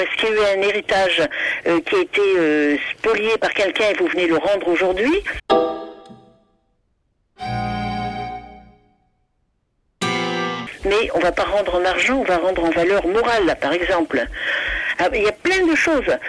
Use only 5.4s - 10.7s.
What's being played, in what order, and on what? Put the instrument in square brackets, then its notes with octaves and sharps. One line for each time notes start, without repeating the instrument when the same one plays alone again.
[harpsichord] B3 D#4 E4 G4 G#4
[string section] A#1 G#3 G5 [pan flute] F#5
[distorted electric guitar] A#2 [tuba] F3 [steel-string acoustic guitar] B3 [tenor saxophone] G4